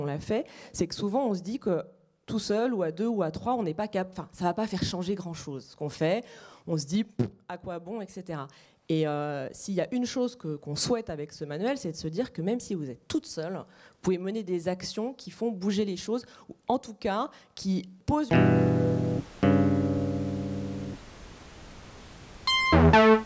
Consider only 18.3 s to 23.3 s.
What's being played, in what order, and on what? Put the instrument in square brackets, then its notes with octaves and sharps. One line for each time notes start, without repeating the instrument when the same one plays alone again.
[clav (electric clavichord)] G2 B2 E3
G2 C#3
[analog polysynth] C6
E2
A3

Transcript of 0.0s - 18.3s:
l'a fait, c'est que souvent on se dit que tout seul ou à deux ou à trois, on n'est pas capable. Enfin, ça va pas faire changer grand-chose. Ce qu'on fait, on se dit à quoi bon, etc. Et euh, s'il y a une chose qu'on souhaite avec ce manuel, c'est de se dire que même si vous êtes toute seule, vous pouvez mener des actions qui font bouger les choses, ou en tout cas qui posent